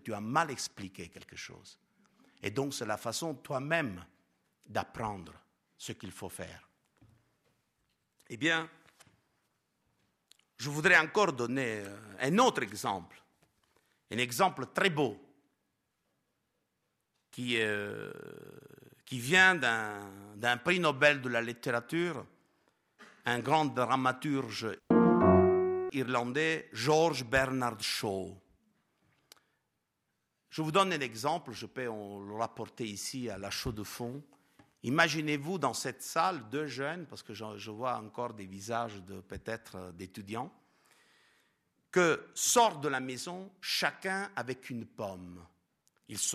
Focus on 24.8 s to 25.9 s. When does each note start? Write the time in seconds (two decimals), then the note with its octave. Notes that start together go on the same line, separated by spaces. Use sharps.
24.90 F3 A#3
25.06 F3 F4
25.21 F#2 F#4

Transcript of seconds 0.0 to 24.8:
tu as mal expliqué quelque chose. Et donc c'est la façon toi-même d'apprendre ce qu'il faut faire. Eh bien, je voudrais encore donner un autre exemple, un exemple très beau qui, euh, qui vient d'un prix Nobel de la littérature, un grand dramaturge